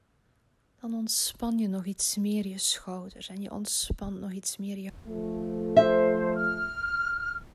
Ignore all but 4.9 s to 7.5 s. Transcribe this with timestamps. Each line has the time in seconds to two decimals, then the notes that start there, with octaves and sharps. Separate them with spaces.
5.07 F3 A3
5.77 C5 E5
6.35 F6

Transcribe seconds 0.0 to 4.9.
dan ontspan je nog iets meer je schouders en je ontspant nog iets meer je